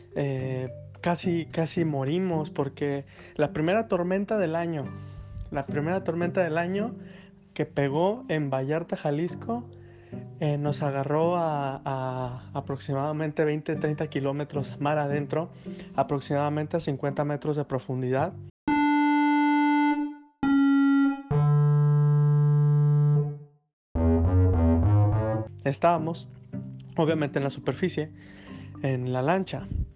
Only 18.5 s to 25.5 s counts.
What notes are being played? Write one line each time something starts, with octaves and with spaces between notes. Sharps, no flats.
D4
C#4
D3
E2
F#2
E2
G#2
A2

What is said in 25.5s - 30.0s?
Estábamos, obviamente, en la superficie, en la lancha.